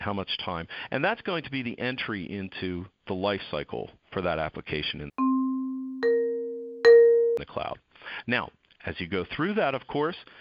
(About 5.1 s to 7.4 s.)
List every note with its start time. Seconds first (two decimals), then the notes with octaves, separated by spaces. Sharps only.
5.18 C4
6.03 A#4
6.85 A#4